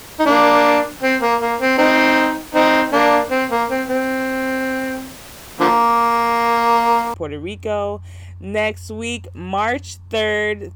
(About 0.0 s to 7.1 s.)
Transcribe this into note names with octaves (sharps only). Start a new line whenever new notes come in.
D#4
A#3 D4
C4
A#3
A#3
C4
C4 D#4
C4 D#4
A#3 D4
C4
A#3
C4
C4
D3 F3 A#3